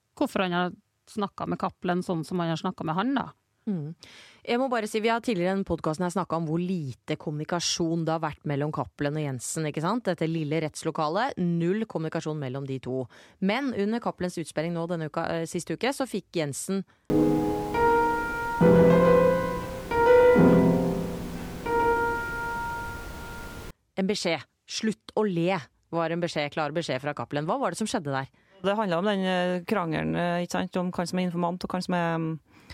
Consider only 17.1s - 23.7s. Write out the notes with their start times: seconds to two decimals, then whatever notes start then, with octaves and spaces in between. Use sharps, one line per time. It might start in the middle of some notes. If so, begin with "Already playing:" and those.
Already playing: G#2 D#3 G#3 B3 G#4
17.74 A#4
18.61 F2 C3 F3 G#3 B4
18.76 B4
18.90 C5
19.05 B4
19.91 A#4
20.06 B4
20.20 B4
20.35 F2 C3 F3 G#3 B3
21.66 A#4
21.80 A#4